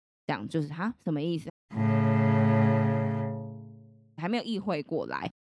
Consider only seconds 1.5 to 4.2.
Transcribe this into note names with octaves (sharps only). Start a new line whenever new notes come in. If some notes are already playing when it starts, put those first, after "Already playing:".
A2 C#3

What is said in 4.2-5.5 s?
还没有意会过来，